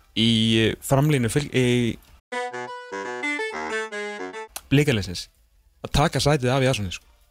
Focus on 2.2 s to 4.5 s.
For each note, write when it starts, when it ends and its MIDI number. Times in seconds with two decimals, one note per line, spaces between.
2.32 2.46 59
2.52 2.66 47
2.68 2.89 71
2.91 3.04 43
3.05 3.19 47
3.23 3.33 62
3.39 3.51 69
3.53 3.68 39
3.70 3.83 57
3.91 4.19 56
4.19 4.27 42
4.33 4.43 57